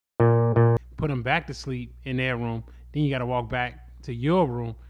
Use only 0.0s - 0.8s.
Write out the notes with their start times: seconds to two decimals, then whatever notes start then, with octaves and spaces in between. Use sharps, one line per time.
0.20 A#2
0.56 A#2